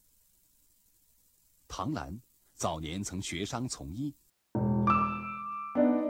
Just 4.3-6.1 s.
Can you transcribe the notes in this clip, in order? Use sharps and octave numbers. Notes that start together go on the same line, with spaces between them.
E1
D6 E6
B3 D4 D#4